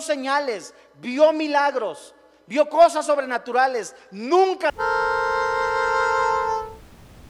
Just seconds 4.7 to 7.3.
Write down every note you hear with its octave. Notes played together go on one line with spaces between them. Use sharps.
A4 A#4 C5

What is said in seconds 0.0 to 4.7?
señales, vio milagros, vio cosas sobrenaturales, nunca